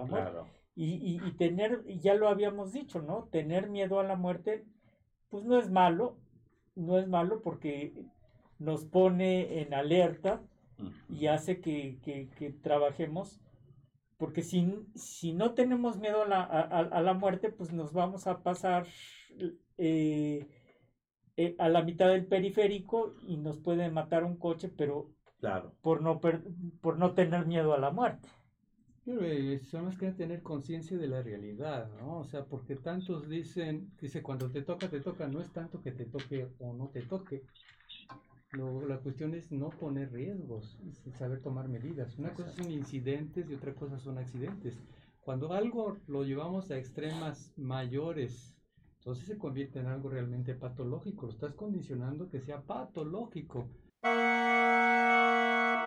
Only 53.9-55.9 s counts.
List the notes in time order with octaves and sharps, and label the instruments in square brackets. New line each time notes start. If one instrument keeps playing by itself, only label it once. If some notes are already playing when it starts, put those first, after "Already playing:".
[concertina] A#3 E5 F#5 C#6